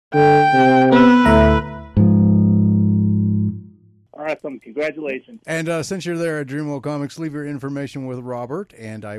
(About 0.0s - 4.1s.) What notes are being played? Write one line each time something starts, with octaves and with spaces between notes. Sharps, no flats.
D3 G5
C3
B3 B4 E6
D2 A2 E5 A#5
G#2 F3